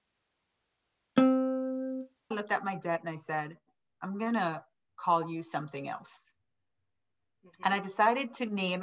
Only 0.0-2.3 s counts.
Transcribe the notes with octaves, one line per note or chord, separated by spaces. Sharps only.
C4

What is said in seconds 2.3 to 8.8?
looked at my debt and I said, I'm going to call you something else. Mm-hmm. And I decided to name